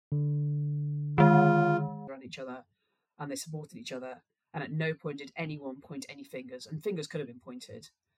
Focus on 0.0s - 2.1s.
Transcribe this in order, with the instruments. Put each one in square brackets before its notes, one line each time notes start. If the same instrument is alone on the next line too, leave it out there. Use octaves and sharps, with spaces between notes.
[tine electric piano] D3
[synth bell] D#3 G#3 [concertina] F4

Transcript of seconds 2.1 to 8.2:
around each other and they supported each other and at no point did anyone point any fingers and fingers could have been pointed